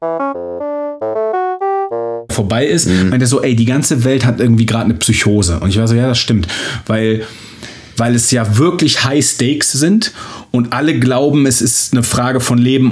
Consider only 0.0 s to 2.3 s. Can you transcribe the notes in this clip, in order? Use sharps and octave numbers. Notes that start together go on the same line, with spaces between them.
E3
C#4
F2
D4
A2
A3
F#4
G4
A#2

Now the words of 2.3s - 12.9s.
vorbei ist, meinte er so, ey, die ganze Welt hat irgendwie gerade eine Psychose. Und ich war so, ja, das stimmt. Weil weil es ja wirklich High Stakes sind und alle glauben, es ist eine Frage von Leben